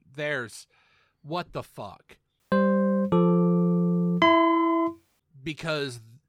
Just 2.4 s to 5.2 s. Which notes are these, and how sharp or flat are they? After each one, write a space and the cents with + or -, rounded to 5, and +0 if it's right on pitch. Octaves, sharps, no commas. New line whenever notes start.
G3 +0 C5 +0
F3 +0 A4 +0 D6 +0
E4 +5 E5 +0 C6 -40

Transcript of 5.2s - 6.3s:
Because